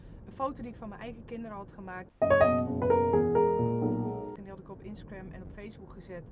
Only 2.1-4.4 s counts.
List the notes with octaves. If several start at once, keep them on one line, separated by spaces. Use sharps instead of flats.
F#1 D#5
C#5
B2 D#5
F#1
B4
B2 A#4
E2 G#4
G#3 A#4
A#2
B1
G#3